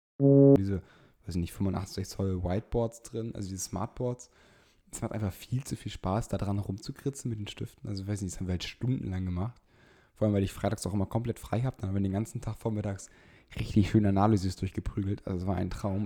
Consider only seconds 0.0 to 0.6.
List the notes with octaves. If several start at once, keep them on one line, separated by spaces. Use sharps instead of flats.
C#3